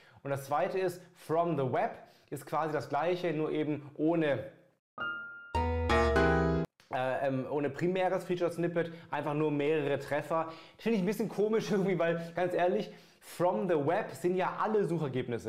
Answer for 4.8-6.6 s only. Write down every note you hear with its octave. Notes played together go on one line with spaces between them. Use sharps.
D#6 F6
E2 B3 A#5
D2 A#2 A#4 E5 G#5 A#6
E3 C4 E4 G4 G#4 F#6